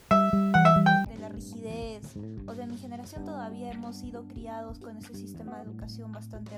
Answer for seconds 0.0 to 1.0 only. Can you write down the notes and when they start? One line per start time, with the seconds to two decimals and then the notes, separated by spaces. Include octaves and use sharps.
0.11 G3 E5
0.33 G3
0.54 E3 F#5
0.65 E5
0.76 G3
0.86 G5